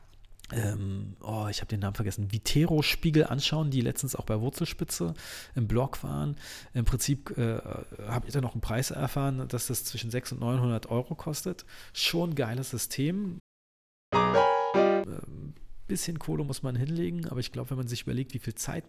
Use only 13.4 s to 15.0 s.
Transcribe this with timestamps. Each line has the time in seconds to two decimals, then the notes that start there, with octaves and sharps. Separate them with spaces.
14.12 B1 G#4 A#5 D6
14.34 A#4 C#5 G5 G#5 B5
14.74 G3 F4 G4 D5 D#5